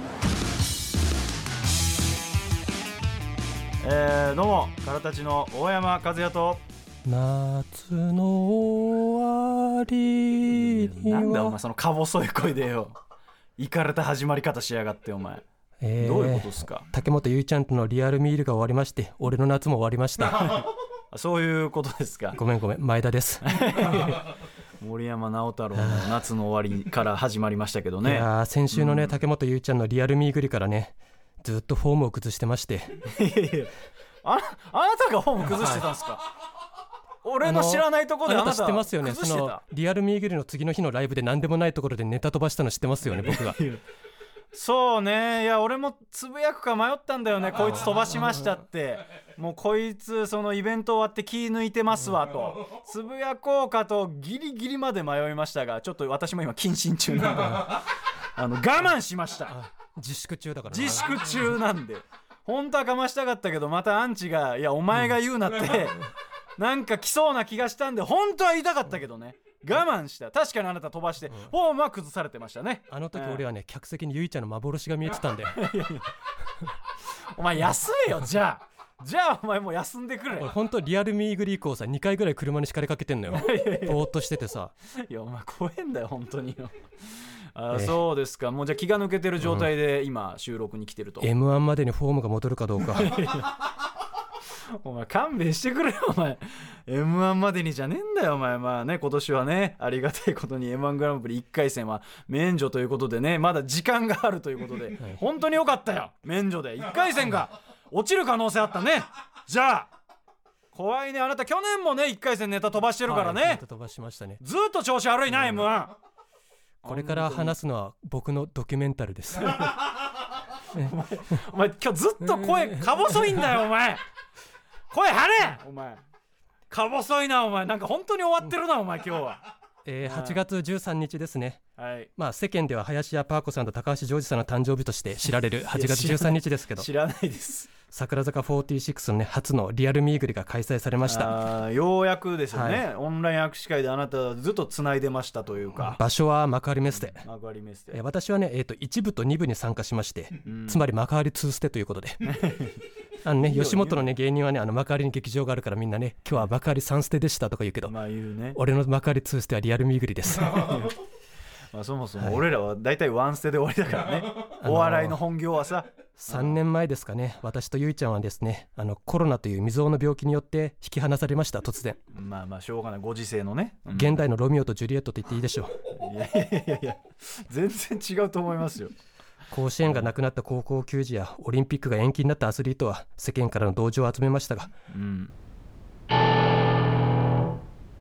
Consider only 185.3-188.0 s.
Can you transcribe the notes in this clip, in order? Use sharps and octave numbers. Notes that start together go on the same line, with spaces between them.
B2 E3 A4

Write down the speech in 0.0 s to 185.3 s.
えー、どうもからたちの大山和也と。夏の終わりには。なんだお前そのか細い声でよ。いかれた始まり方しやがってお前えー。どういうことっすか？竹本ゆいちゃんとのリアルミールが終わりまして俺の夏も終わりました。あそういうことですか？ごめんごめん前田です、森山直太朗の夏の終わりから始まりましたけどいねやー先週のね、竹本ゆいちゃんのリアルミーグリからねずっとフォームを崩してまして。いやいやああなたがフォーム崩してたんですか？俺の知らないところでああなた知ってますよね。そのリアルミーグリの次の日のライブで何でもないところでネタ飛ばしたの知ってますよね僕がそうね。いや俺もつぶやくか迷ったんだよね。こいつ飛ばしましたって。もうこいつそのイベント終わって気抜いてますわと。つぶやこうかとギリギリまで迷いましたがちょっと私も今謹慎中なんで。あの我慢しました。自粛中だからな。自粛中なんで。本当はかましたかったけどまたアンチが「いやお前が言うな」って、なんか来そうな気がしたんで本当は言いたかったけどね我慢した。確かにあなた飛ばして、フォームは崩されてましたね。あの時俺はね客席にゆいちゃんの幻が見えてたんで。お前休めよじゃあ。じゃあお前もう休んでくれ俺本当リアルミーグリ以降さ2回ぐらい車に敷かれかけてんのよ。ぼーっとしててさ。いやお前怖えんだよ本当によ。あええ。そうですか。もうじゃあ気が抜けてる状態で今収録に来てると、m 1までにフォームが戻るかどうか お前勘弁してくれよお前。m 1までにじゃねえんだよお前。まあね今年はねありがたいことに m 1グランプリ1回戦は免除ということでねまだ時間があるということで、本当によかったよ免除で。1回戦が落ちる可能性あったね。じゃあ怖いね。あなた去年もね1回戦ネタ飛ばしてるからね、はいネタ飛ばしましたね。ずっと調子悪いな m 1 これから話すのは僕のドキュメンタルです。お前今日ずっと声か細いんだよお前声張れ！お前。か細いなお前。なんか本当に終わってるなお前今日は。えー8月13日ですね。はい。まあ世間では林家パー子さんと高橋ジョージさんの誕生日として知られる8月13日ですけど。知らない。です。桜坂46のね初のリアルミーグリが開催されました。ようやくですよね、はいオンライン握手会であなたずっとつないでましたというか、場所は幕張メッセ。幕張メッセ。えー私はね、えー、と1部と2部に参加しまして、つまり幕張2ステということで あのね吉本のね芸人はねあの幕張に劇場があるからみんなね今日は幕張3ステでしたとか言うけど、まあ言うね、俺の幕張2ステはリアルミーグリです。まあ、そもそも俺らは大体ワンステで終わりだからね、お笑いの本業はさ。3年前ですかね。私とゆいちゃんはですねあのコロナという未曾有の病気によって引き離されました突然。まあまあしょうがない。ご時世のね、うん。現代のロミオとジュリエットと言っていいでしょう。いやいやいや。全然違うと思いますよ甲子園がなくなった高校球児やオリンピックが延期になったアスリートは世間からの同情を集めましたがうん。